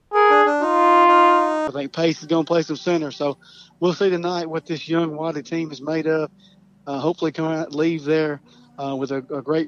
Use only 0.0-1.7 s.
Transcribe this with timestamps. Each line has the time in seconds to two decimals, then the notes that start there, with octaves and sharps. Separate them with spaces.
0.13 G#4 A#4
0.30 D4
0.45 D4
0.61 D#4 F4
1.08 D#4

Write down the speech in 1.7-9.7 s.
I think Pace is going to play some center. So we'll see tonight what this young Wadley team is made of. Uh, hopefully come out, leave there uh, with a, a, great